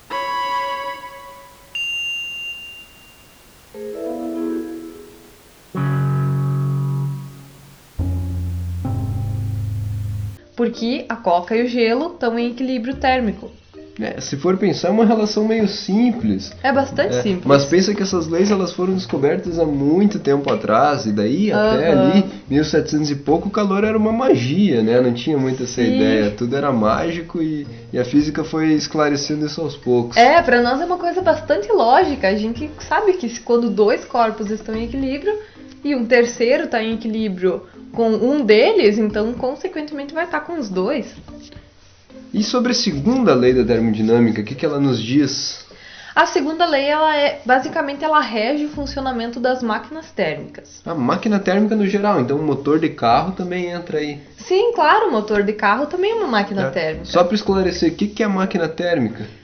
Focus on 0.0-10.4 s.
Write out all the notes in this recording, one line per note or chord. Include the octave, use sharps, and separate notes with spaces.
C#5 B5
F7
A3 G#4 A#4 C5
E4 A4 B4 D5 E5
B3 F5
E4 A4
B3 E4 G#4
F#4 G4
C#3 F#3
F2 C4 C#4
E1 G#2 C3 C4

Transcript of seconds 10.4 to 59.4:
porque a coca e o gelo estão em equilíbrio térmico. É, se for pensar, é uma relação meio simples. É bastante É, simples. Mas pensa que essas leis elas foram descobertas há muito tempo atrás, e daí até ali, 1700 e pouco, o calor era uma magia, né? Não tinha muito essa Sim. ideia, tudo era mágico e, e a física foi esclarecendo isso aos poucos. É, pra nós é uma coisa bastante lógica. A gente sabe que quando dois corpos estão em equilíbrio e um terceiro está em equilíbrio com um deles, então consequentemente vai estar com os dois. E sobre a segunda lei da termodinâmica, o que, que ela nos diz? A segunda lei, ela é basicamente ela rege o funcionamento das máquinas térmicas. A máquina térmica no geral, então o motor de carro também entra aí. Sim, claro, o motor de carro também é uma máquina né? térmica. Só para esclarecer, o que, que é a máquina térmica?